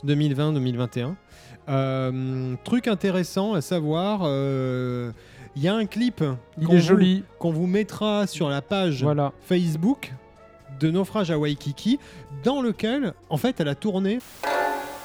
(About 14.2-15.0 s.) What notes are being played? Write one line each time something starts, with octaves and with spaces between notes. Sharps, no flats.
C#3 F#3 C#4 D4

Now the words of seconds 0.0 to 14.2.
2020-2021. Euh, truc intéressant à savoir, euh, il y a un clip Il qu'on est vous- joli. qu'on vous mettra sur la page Voilà. Facebook de Naufrage à Waikiki, dans lequel, en fait, elle a tourné